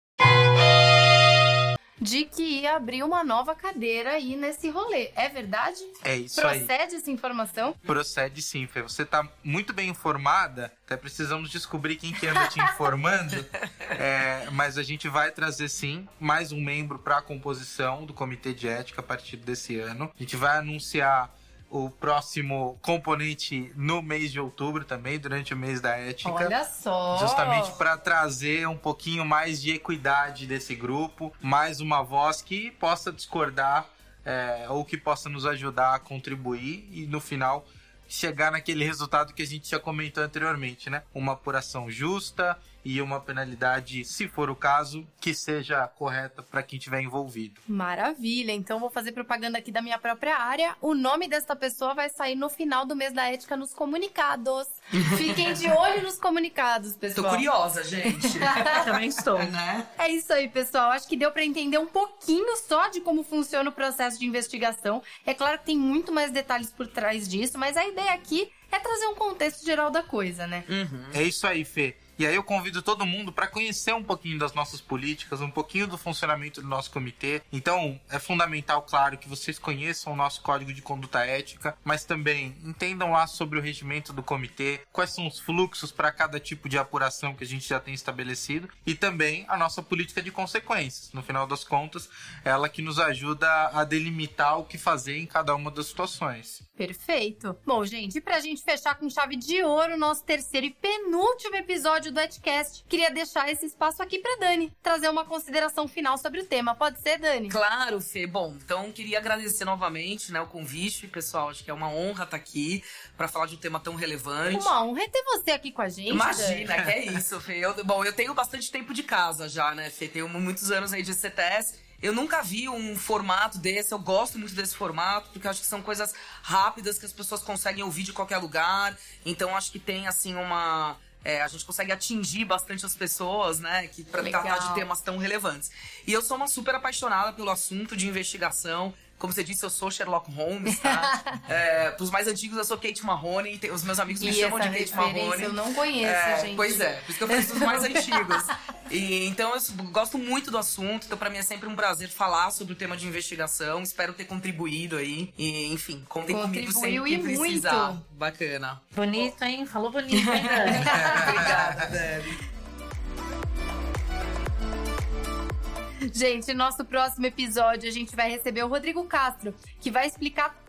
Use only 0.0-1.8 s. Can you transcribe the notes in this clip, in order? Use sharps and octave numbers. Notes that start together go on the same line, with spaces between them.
B2 B4 G#5 C6
D#5 F5